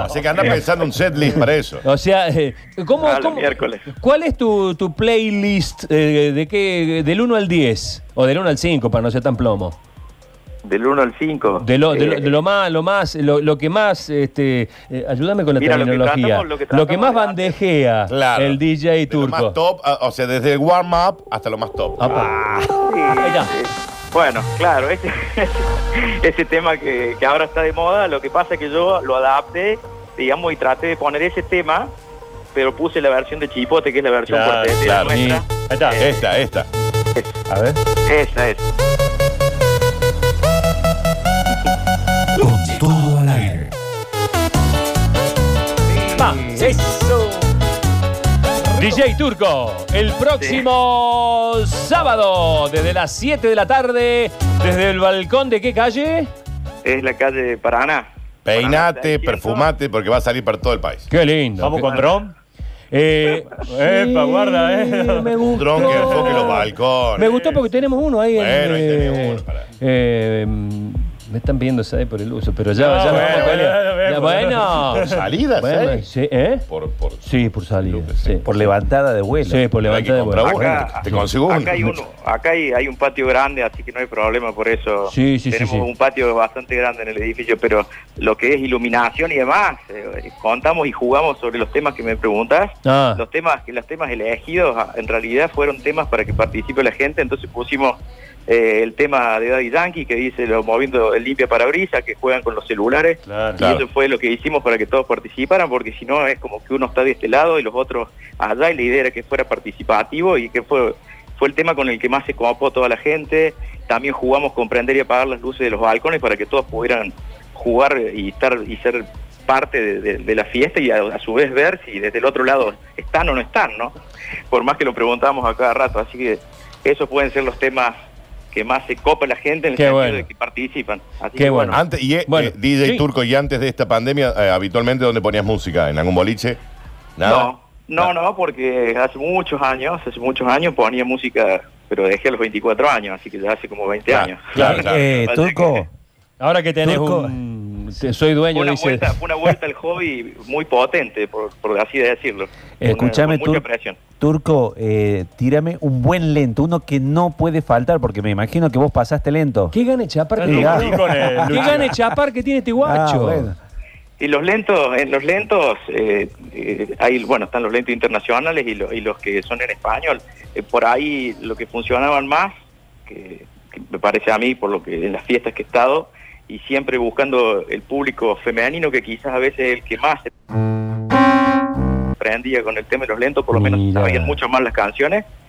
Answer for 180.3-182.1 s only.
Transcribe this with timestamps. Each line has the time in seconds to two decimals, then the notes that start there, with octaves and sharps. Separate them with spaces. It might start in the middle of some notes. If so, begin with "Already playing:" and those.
180.50 A2
181.10 C4 C#4
181.74 C2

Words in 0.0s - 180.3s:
Así que anda pensando un setlist para eso. O sea, eh, ¿cómo, Ah, los cómo- miércoles. ¿cuál es tu, tu playlist eh, de qué, del 1 al 10? O del 1 al 5, para no ser tan plomo. Del 1 al 5. De lo, de lo, de lo más, lo más, lo, lo que más, este, eh, ayúdame con la Mira, lo que terminología. tratamos- lo que tratamos más de hacer- bandejea Claro. el DJ De lo turco. más top, a- o sea, desde el warm-up hasta lo más top. Sí, eh, bueno, claro, ese, ese tema que, que ahora está de moda, lo que pasa es que yo lo adapté, digamos, y traté de poner ese tema, pero puse la versión de Chipote, que es la versión Claro, cuartetera claro. nuestra. Ahí está. Eh, Esta, esta. A ver. Esa es. Eso. DJ Turco, el próximo sábado, desde las 7 de la tarde, desde el balcón de qué calle? Es la calle Paraná. Peinate, 600. perfumate, porque va a salir para todo el país. Qué lindo. Vamos con dron. Eh, Epa, guarda, eh. Me Un gustó. dron que enfoque los balcones. Me gustó porque tenemos uno ahí. en, Bueno, ahí tenemos uno, pará. eh, me están pidiendo SAE por el uso, pero ya, No, ya bueno, vamos a pelear. bueno, Ya, bueno. bueno. ¿Por salida, Bueno, sí, ¿eh? Por, por... Sí, por salida. Sí. Por levantada de vuelo. Sí, por levantada de vuelo. Acá, Te consigo acá hay uno, acá hay, hay un patio grande, así que no hay problema por eso. Sí, sí, sí, Tenemos sí. un patio bastante grande en el edificio, pero lo que es iluminación y demás, eh, contamos y jugamos sobre los temas que me preguntas. Ah. Los temas, los temas elegidos ah, en realidad fueron temas para que participe la gente, entonces pusimos eh, el tema de Daddy Yankee que dice lo moviendo el limpia parabrisas, que juegan con los celulares. Claro. Y Claro. eso fue lo que hicimos para que todos participaran, porque si no es como que uno está de este lado y los otros allá, y la idea era que fuera participativo y que fue, fue el tema con el que más se copó toda la gente. También jugamos con prender y apagar las luces de los balcones para que todos pudieran jugar y estar y ser parte de, de- de la fiesta y a, a su vez ver si desde el otro lado están o no están, ¿no? Por más que lo preguntamos a cada rato, así que esos pueden ser los temas que más se copa la gente en el Qué sentido bueno. de que participan. Así Qué que bueno. Antes, y eh, Bueno, eh, DJ sí. Turco, y antes de esta pandemia, eh, habitualmente, ¿dónde ponías música? ¿En algún boliche? ¿Nada? No, no, no, porque hace muchos años, hace muchos años ponía música, pero dejé a los 24 años, así que ya hace como 20 Claro, años. claro, claro. Eh, Turco, que Ahora que tenés Turco. un... te- Soy dueño, Una dice... vuelta, una vuelta al hobby muy potente, por, por así decirlo. escúchame, Con mucha Tur- presión. Turco, eh, tírame un buen lento, uno que no puede faltar, porque me imagino que vos pasaste lento. ¿Qué gane Chapar tiene? ah. el ¿Qué gane Chapar que tiene este Ah, guacho? bueno. Y los lentos, en los lentos, eh, eh, hay, bueno, están los lentos internacionales y, lo- y los que son en español. Eh, por ahí lo que funcionaban más, que, que me parece a mí, por lo que en las fiestas que he estado, y siempre buscando el público femenino, que quizás a veces es el que más se